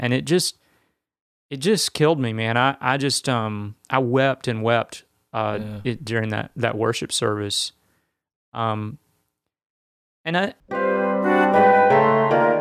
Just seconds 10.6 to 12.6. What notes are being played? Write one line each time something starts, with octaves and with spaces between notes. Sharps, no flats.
G3 C4 F4 G4 B4 C5 F5
D4 F#4
G#2 D#4 B4 G5
C#3 A3 A4 E5 A#5 C6
D3 D#3 A#3 F4 A#4 D5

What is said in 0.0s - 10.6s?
and it just it just killed me, man. I I just um I wept and wept uh Yeah. it, during that that worship service. Um, and I